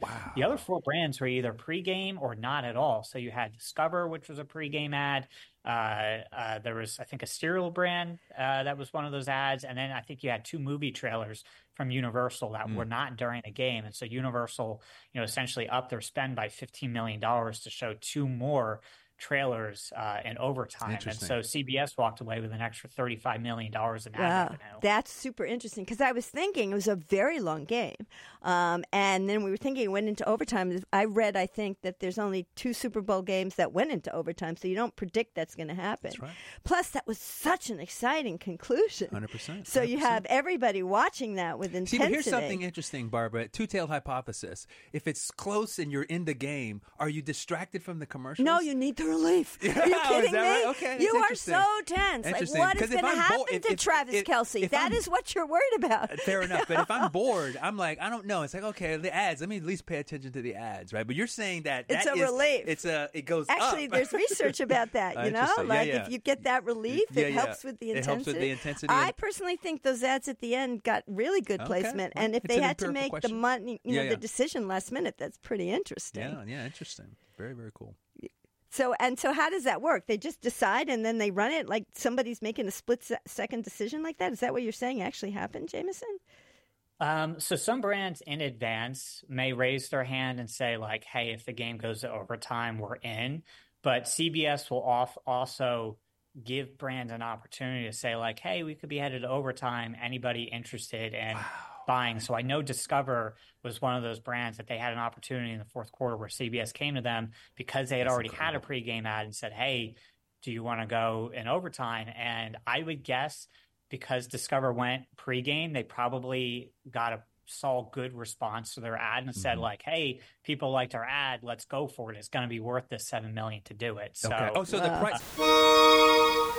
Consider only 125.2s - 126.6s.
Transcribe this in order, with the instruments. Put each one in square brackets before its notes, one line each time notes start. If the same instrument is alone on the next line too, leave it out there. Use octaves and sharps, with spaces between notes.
[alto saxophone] D#4 [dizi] A#4 [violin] C#6 D#6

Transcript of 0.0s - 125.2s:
Wow. The other four brands were either pregame or not at all. So you had Discover, which was a pregame ad. Uh, uh, there was, I think, a cereal brand uh, that was one of those ads, and then I think you had two movie trailers from Universal that were not during the game, and so Universal, you know, essentially upped their spend by 15 million dollars to show two more trailers uh, in overtime, and so CBS walked away with an extra thirty-five million dollars in ad wow, revenue. That's super interesting because I was thinking it was a very long game, um, and then we were thinking it went into overtime. I read, I think that there's only two Super Bowl games that went into overtime, so you don't predict that's going to happen. Right. Plus, that was such an exciting conclusion. Hundred percent. So you have everybody watching that with intensity. See, but here's something interesting, Barbara. Two-tailed hypothesis. If it's close and you're in the game, are you distracted from the commercials? No, you need the relief. Are you kidding me? right? Okay, you are so tense. Like, what is going to happen bo- if- to if- Travis if- Kelce? That I'm- is what you're worried about. Fair enough, but if I'm bored, I'm like, I don't know. It's like, okay, the ads. Let me at least pay attention to the ads, right? But you're saying that It's that a is- relief. It's a. It goes Actually, up. there's research about that. You know, Yeah, like yeah. if you get that relief, Yeah, it yeah. helps with the intensity. It helps with the intensity I personally think those ads at the end got really good Okay. placement, Well, and if they had to make the money, you know, the decision last minute, that's pretty interesting. Yeah, yeah, interesting. Very, very cool. So and so, how does that work? They just decide and then they run it like somebody's making a split se- second decision like that. Is that what you're saying actually happened, Jameson? Um, so some brands in advance may raise their hand and say like, "Hey, if the game goes to overtime, we're in." But CBS will off also give brands an opportunity to say like, "Hey, we could be headed to overtime. Anybody interested in buying?" So I know Discover was one of those brands that they had an opportunity in the fourth quarter where CBS came to them because they had already had a pregame ad and said, "Hey, do you want to go in overtime?" And I would guess because Discover went pregame, they probably got a saw good response to their ad and said like, "Hey, people liked our ad. Let's go for it. It's going to be worth this seven million to do it." So, Okay. Oh, so the price.